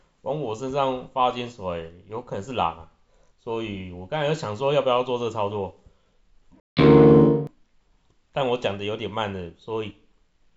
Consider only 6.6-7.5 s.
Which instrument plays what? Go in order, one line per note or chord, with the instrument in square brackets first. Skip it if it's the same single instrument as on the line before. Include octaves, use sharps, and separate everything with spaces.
[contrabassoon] A1 [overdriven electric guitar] D2 [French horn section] A#4